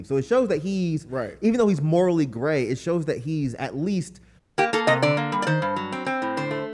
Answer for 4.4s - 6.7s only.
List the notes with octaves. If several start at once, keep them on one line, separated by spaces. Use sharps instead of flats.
A#3 G4
A#3 A4
C3 D#5
D3 D5
A#3
G3
D5
D#3 C5
G2
F#3
C4
C4
A2
D3 C5
A3